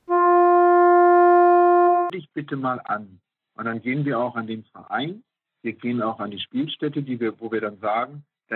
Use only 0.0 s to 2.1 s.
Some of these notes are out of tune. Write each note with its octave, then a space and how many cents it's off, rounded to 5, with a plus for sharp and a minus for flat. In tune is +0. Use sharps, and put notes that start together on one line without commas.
F4 +15